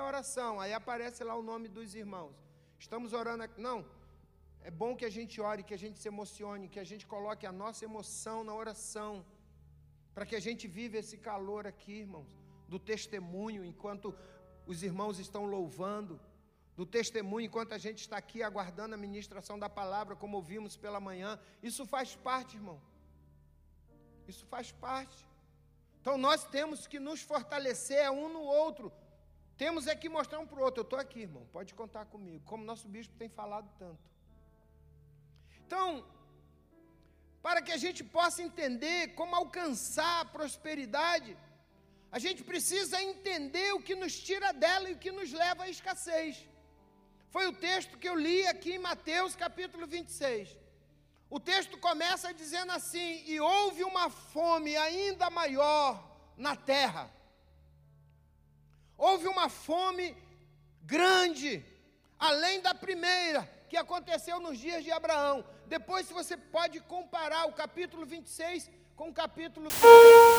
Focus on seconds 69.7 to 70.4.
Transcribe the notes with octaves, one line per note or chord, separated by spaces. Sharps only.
A#4